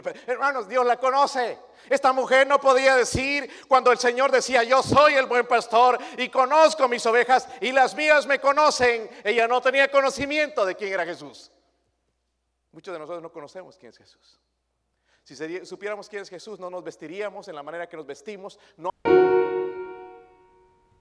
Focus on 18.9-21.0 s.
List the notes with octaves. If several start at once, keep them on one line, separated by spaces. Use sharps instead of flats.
F#4 A#4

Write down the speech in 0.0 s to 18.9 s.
hermanos, Dios la conoce. Esta mujer no podía decir cuando el Señor decía, yo soy el buen pastor y conozco mis ovejas y las mías me conocen. Ella no tenía conocimiento de quién era Jesús. Muchos de nosotros no conocemos quién es Jesús. Si supiéramos quién es Jesús, no nos vestiríamos en la manera que nos vestimos, no